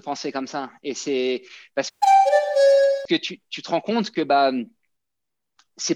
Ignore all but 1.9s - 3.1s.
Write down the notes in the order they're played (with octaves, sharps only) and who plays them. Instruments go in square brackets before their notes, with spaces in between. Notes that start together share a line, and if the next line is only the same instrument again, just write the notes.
[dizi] G#5
G5
C#5
D5
C#5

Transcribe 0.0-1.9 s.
penser comme ça et c'est parce